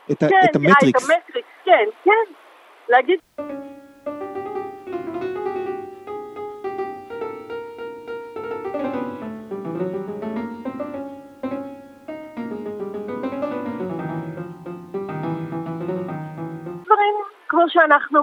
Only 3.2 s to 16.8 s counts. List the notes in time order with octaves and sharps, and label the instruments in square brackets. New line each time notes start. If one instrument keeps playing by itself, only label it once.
[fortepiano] D4
C#4
D4
G4
G4
G#4
G4
F#4
F4
E4
F4
F#4
G#4
G4
F#4
G4
G#4
G#4
G4
G4
A#4
A4
A#4
A#4
A#4
A4
A#4
A4
G4
D4
C#4
C4
B3
A3
G3
E3
F3
F#3
G3
G#3
A3
A#3
C4
D4
C#4
C4
C#4
D#4
A#3
G#3
G#3
G3
G#3
B3
C4
C#4
D4
B3
A#3
F#3
E3
D#3
E3
F3
F3
G3
D#3
E3
E3
E3
F3
F#3
F3
D#3
E3
F3